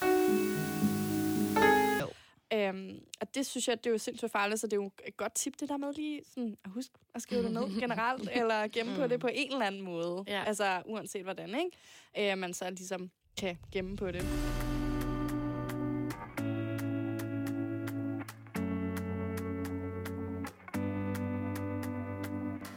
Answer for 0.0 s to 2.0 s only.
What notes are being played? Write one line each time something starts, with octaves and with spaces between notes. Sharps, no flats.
D#4 F#4
G#3
D#3
G#2
D#4
G#3
A4
C4 G#4